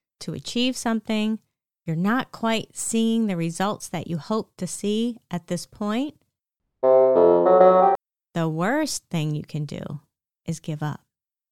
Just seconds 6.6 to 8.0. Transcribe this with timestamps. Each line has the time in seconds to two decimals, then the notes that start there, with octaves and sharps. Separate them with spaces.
6.83 C3
7.15 F2
7.45 F#3
7.60 F#3
7.82 G4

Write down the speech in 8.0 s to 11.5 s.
the worst thing you can do is give up.